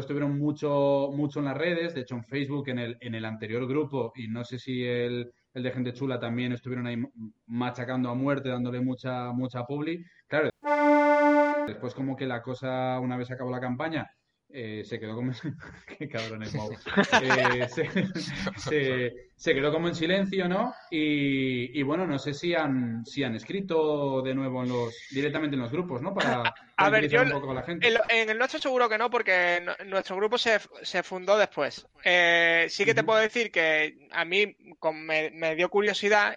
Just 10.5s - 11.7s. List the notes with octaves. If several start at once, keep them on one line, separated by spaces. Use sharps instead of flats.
D4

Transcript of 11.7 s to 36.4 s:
después como que la cosa, una vez acabó la campaña, eh, se quedó como... Qué cabrón es. Eh, se, se- se quedó como en silencio, ¿no? Y, y bueno, no sé si han, si han escrito de nuevo en los, directamente en los grupos, ¿no? Para A ver, tranquilizar yo- un poco a la gente. En, el nuestro seguro que no, porque nuestro grupo se, se fundó después. Eh, sí que te puedo decir que a mí con- me, me dio curiosidad